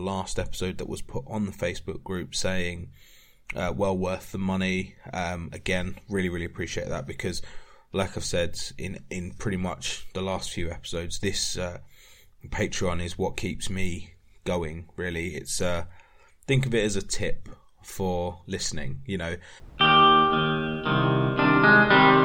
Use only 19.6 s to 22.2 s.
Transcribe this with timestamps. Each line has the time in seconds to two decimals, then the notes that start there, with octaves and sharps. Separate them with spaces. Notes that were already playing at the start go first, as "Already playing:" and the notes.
19.80 D#2 D#3 G4
20.32 D#2 D#3
20.86 C2 C3 D#3
21.38 C2 C3 D#3 D4
21.64 G#3
21.90 C2 C3 D#3 G3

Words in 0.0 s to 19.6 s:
last episode that was put on the Facebook group saying, uh, well worth the money. Um, again, really, really appreciate that because, like I've said in in pretty much the last few episodes, this uh, Patreon is what keeps me going. Really, it's uh, think of it as a tip for listening, you know,